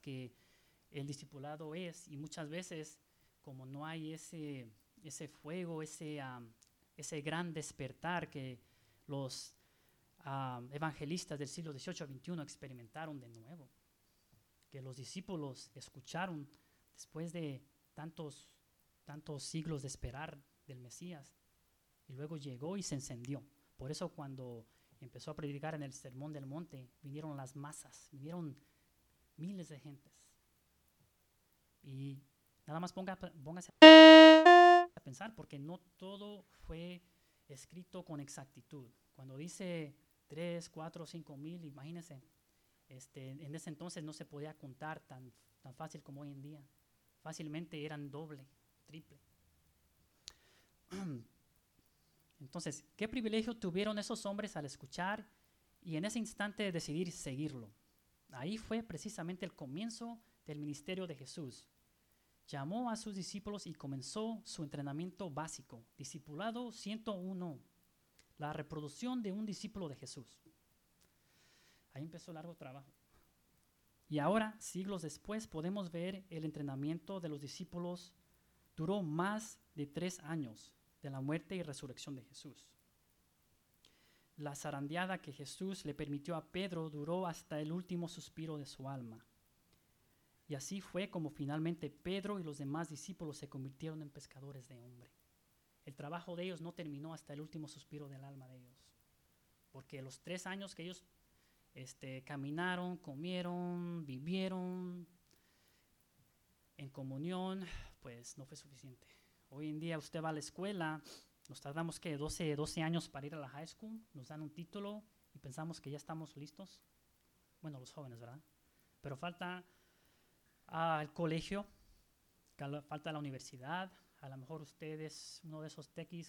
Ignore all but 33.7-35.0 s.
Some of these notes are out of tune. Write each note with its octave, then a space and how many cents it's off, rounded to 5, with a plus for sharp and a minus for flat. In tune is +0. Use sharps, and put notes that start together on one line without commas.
D#4 +35
F4 +15